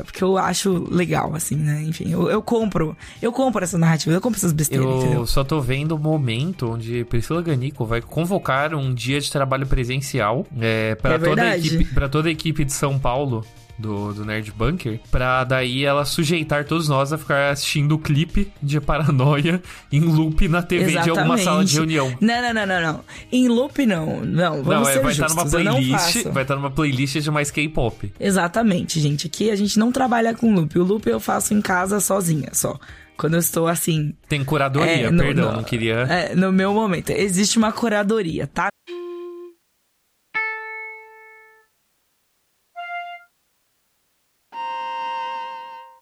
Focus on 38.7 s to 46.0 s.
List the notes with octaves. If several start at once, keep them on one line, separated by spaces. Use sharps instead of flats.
F4
A4
F5
C5 A#5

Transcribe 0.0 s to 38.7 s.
Porque eu acho legal, assim, né? Enfim, eu, eu compro. Eu compro essa narrativa, eu compro essas besteiras, Eu entendeu? só tô vendo o momento onde Priscila Ganico vai convocar um dia de trabalho presencial é, para É toda, a equipe, toda a equipe de São Paulo. Do, do Nerd Bunker, pra daí ela sujeitar todos nós a ficar assistindo o clipe de Paranoia em loop na TV de alguma sala de reunião. Não, não, não, não, não. Em loop, não. Não, vamos Não, é, ser vai estar justos. numa eu não playlist, vai estar numa playlist de mais K-pop. Exatamente, gente. Aqui a gente não trabalha com loop. O loop eu faço em casa sozinha, só. Quando eu estou assim. Tem curadoria, é, no- perdão, no- não queria. É, no meu momento. Existe uma curadoria, tá?